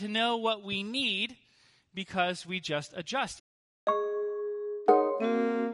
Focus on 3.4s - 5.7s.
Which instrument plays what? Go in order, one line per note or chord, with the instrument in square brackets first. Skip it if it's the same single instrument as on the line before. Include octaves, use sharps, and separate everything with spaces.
[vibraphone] G#4 [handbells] D#5 C#6
[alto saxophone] D#4 [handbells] G#4 A#4 F#5 [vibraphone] C#5 C6
[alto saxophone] A#3 [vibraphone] C4 F#4